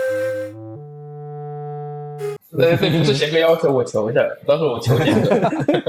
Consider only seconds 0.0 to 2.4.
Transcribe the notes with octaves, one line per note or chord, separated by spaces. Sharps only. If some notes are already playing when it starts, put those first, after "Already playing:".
Already playing: C5
G#2
A2
G#2
A2
D3
G#4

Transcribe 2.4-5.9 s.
对对，不是贤哥要求我求着，到时候我求贤哥。